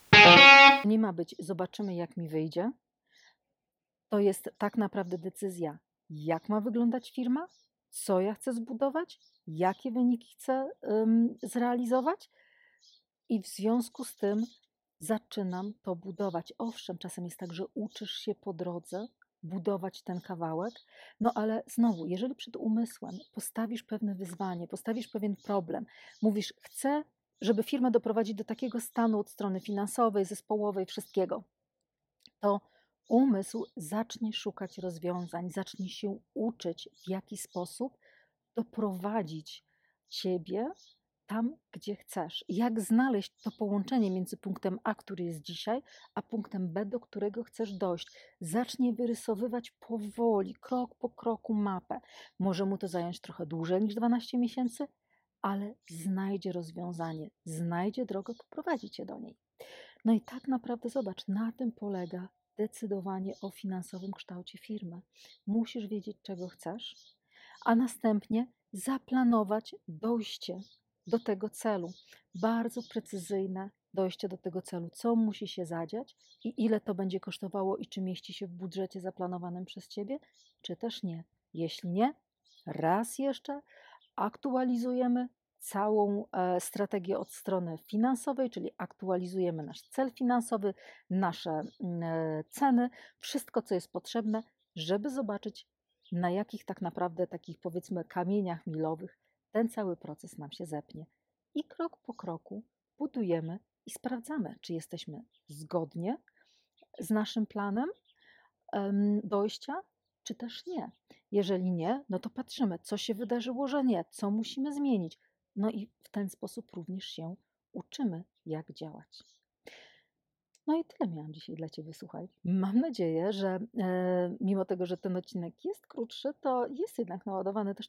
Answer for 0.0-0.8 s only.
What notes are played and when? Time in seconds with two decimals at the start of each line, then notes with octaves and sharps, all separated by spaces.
0.13 G#3
0.25 F3
0.36 C#4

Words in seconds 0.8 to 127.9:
nie ma być, zobaczymy, jak mi wyjdzie. To jest tak naprawdę decyzja, jak ma wyglądać firma, co ja chcę zbudować, jakie wyniki chcę um, zrealizować. I w związku z tym zaczynam to budować. Owszem, czasem jest tak, że uczysz się po drodze budować ten kawałek, no ale znowu, jeżeli przed umysłem postawisz pewne wyzwanie, postawisz pewien problem, mówisz, chcę, żeby firmę doprowadzić do takiego stanu od strony finansowej, zespołowej, wszystkiego, to umysł zacznie szukać rozwiązań, zacznie się uczyć, w jaki sposób doprowadzić ciebie tam, gdzie chcesz. Jak znaleźć to połączenie między punktem A, który jest dzisiaj, a punktem B, do którego chcesz dojść. Zacznij wyrysowywać powoli, krok po kroku mapę. Może mu to zająć trochę dłużej niż 12 miesięcy, ale znajdzie rozwiązanie, znajdzie drogę, poprowadzi cię do niej. No i tak naprawdę zobacz, na tym polega decydowanie o finansowym kształcie firmy. Musisz wiedzieć, czego chcesz, a następnie zaplanować dojście do tego celu. Bardzo precyzyjne dojście do tego celu, co musi się zadziać i ile to będzie kosztowało i czy mieści się w budżecie zaplanowanym przez Ciebie, czy też nie. Jeśli nie, raz jeszcze aktualizujemy całą e, strategię od strony finansowej, czyli aktualizujemy nasz cel finansowy, nasze mm, e, ceny, wszystko, co jest potrzebne, żeby zobaczyć, na jakich tak naprawdę takich powiedzmy kamieniach milowych ten cały proces nam się zepnie. I krok po kroku budujemy i sprawdzamy, czy jesteśmy zgodnie z naszym planem dojścia, czy też nie. Jeżeli nie, no to patrzymy, co się wydarzyło, że nie, co musimy zmienić. No i w ten sposób również się uczymy, jak działać. No i tyle miałam dzisiaj dla Ciebie, słuchaj. Mam nadzieję, że e, mimo tego, że ten odcinek jest krótszy, to jest jednak naładowany też